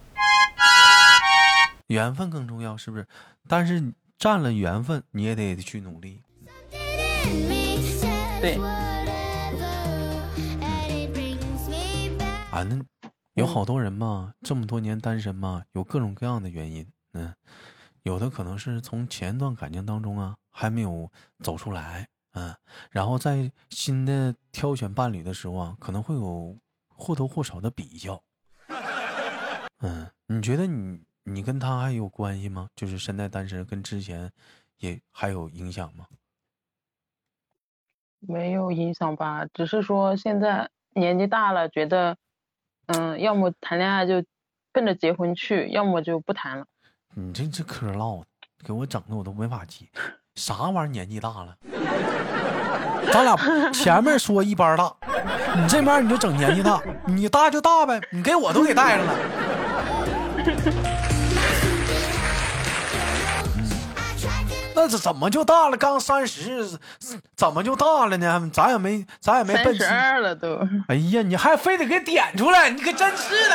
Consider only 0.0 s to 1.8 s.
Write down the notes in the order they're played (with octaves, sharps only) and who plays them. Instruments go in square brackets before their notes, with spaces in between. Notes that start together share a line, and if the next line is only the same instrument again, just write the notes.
[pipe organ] G#5 C6
G#5 B5 F6 F#6 G#6
G5 A#5 C#6